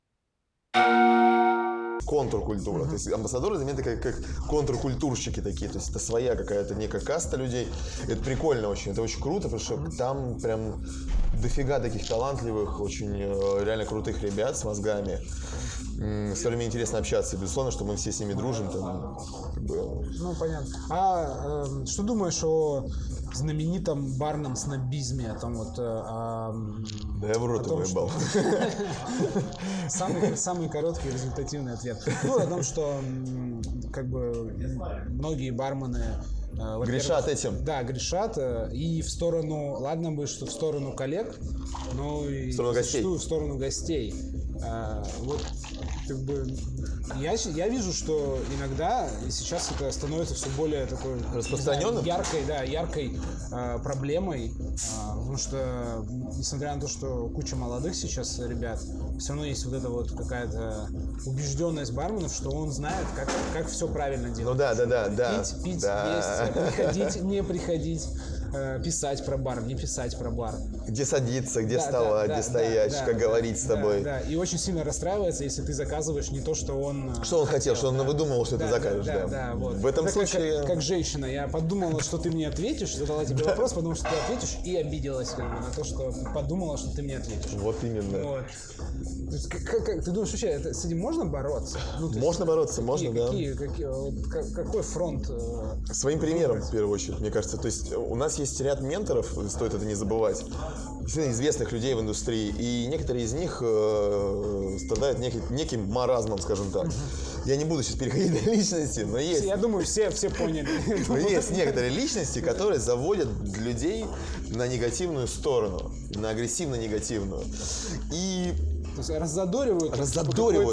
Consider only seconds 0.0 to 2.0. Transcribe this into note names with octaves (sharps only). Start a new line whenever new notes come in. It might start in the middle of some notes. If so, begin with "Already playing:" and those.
A#2 A#4 F#5